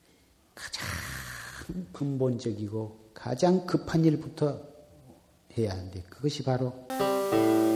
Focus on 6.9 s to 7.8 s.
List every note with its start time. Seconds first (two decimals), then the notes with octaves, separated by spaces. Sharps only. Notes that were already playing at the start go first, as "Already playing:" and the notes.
Already playing: C4
7.00 G3
7.32 A2